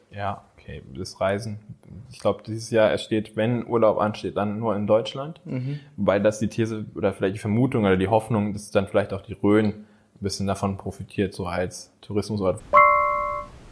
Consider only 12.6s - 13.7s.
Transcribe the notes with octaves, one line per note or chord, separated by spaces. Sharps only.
D5 C6 C#6 E6 C7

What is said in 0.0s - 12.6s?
ja, okay, das Reisen. Ich glaube, dieses Jahr steht, wenn Urlaub ansteht, dann nur in Deutschland. Wobei das die These oder vielleicht die Vermutung oder die Hoffnung, dass dann vielleicht auch die Rhön ein bisschen davon profitiert, so als Tourismusort.